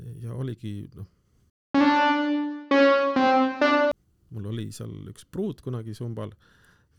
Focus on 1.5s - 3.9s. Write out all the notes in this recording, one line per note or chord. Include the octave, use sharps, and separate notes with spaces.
C#4
D4
C#4
C4
D4